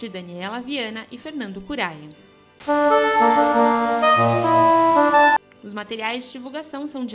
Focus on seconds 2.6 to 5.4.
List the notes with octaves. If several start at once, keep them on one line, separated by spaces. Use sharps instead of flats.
D4
A4
A#3
D4
A#3
D#5
A#2
E4
D4
A5